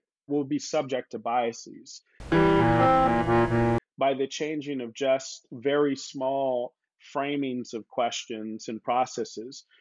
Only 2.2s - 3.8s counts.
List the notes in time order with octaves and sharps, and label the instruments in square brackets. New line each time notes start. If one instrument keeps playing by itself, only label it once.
[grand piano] E3 [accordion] G3
[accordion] A#2
C4
A#2
A#2
A#2